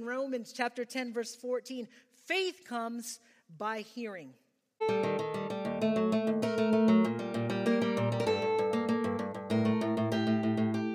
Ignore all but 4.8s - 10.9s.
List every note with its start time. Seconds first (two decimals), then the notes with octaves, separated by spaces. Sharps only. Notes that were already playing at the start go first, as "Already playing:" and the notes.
Already playing: A4
4.89 G3
5.03 D#3
5.19 D#3
5.34 G3
5.50 G3
5.65 D#2
5.81 A3
5.96 F#3
6.12 A3
6.27 D#2
6.42 A3 A#4
6.58 A3
6.73 A3
6.88 F#3
7.04 A#2
7.19 G3
7.34 A#2
7.50 G3
7.66 A#3 A#4
7.82 G3
7.97 A#2
8.12 G3
8.20 A#4
8.26 G2 A4
8.42 G2
8.58 G2
8.73 A#3
8.89 A#3
9.04 G2
9.19 G2
9.34 G2
9.50 A2 A#4
9.65 A3
9.81 A2
9.97 A2
10.12 A2 G4
10.27 A2
10.43 A2
10.57 A2
10.74 G4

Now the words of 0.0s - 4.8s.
Romans chapter 10, verse 14, faith comes by hearing,